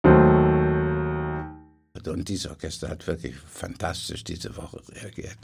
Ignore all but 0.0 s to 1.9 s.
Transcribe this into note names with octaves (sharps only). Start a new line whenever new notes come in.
D#2 F#3 A3 C5